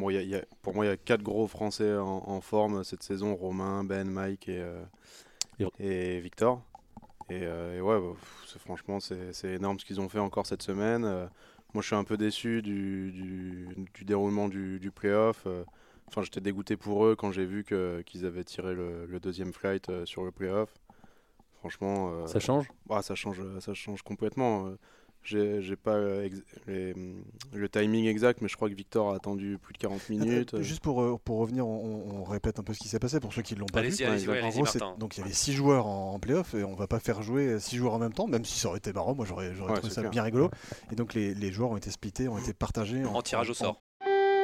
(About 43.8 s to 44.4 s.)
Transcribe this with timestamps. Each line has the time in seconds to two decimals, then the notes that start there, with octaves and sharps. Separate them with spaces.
44.03 G4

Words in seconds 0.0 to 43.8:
Bon, y a, pour moi, il y a quatre gros Français en, forme cette saison Romain, Ben, Mike et, euh, et Victor. Et, ouais, bah, franchement, c'est énorme ce qu'ils ont fait encore cette semaine. moi, je suis un peu déçu du, du, déroulement du, du playoff. Enfin, j'étais dégoûté pour eux quand j'ai vu qu'ils avaient tiré le, deuxième flight sur le playoff. Franchement. ça change? bah, ça change Ça change complètement. J'ai pas euh, le timing exact, mais je crois que Victor a attendu plus de 40 minutes. Euh. Juste pour, euh, pour revenir, on, répète un peu ce qui s'est passé pour ceux qui l'ont pas vu. en gros, donc il y avait 6 joueurs en, playoff et on va pas faire jouer 6 joueurs en même temps, même si ça aurait été marrant. Moi j'aurais trouvé ça bien rigolo. Et donc les, les, joueurs ont été splittés, ont été partagés en, tirage au sort.